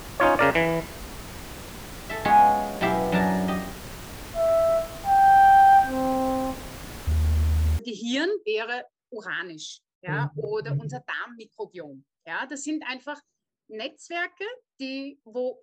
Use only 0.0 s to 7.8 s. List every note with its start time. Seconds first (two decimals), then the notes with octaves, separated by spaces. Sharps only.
0.20 C#4 D#4 F4 C#5
0.39 C#3 A#4 D5
0.55 E3
2.10 A4 E5
2.25 G#3 B3 C#4 F4 G#4 C#5
2.81 F#2 B2 E4 G4 E5 F5
3.12 F#2 F#3 D4 A#4 A5 A#5
3.48 G4 D#5
4.36 E5
5.06 G5
5.87 C4
7.07 D#2